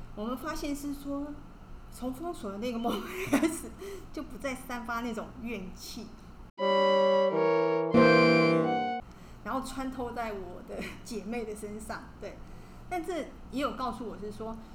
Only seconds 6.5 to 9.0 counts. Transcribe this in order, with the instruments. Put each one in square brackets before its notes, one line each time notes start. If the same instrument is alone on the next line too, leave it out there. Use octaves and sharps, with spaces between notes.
[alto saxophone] G3 [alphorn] C#5 [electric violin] B5
[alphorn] E3 [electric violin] A#4 C#5
[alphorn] G2 [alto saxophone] E3 [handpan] A#3 C5 [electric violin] C6 D7
[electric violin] F#5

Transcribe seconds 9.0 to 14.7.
然后穿透在我的 姐妹的身上，对。但这也有告诉我是说，